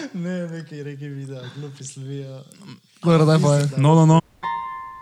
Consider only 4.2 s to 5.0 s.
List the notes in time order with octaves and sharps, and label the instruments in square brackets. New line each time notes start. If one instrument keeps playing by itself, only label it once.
[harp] A#5 C6 A6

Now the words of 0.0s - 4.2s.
Ne, neki reki video, glupi slovijo. Dobro, daj pa je. No, no, no.